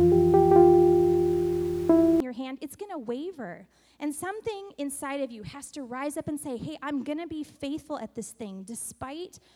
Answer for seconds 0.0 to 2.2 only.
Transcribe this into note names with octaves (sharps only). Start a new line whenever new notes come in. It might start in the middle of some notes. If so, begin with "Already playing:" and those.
Already playing: F2 E3 F4
G4
G4
G4
F4
E4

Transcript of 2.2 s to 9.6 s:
your hand, it's going to waver. And something inside of you has to rise up and say, hey, I'm going to be faithful at this thing despite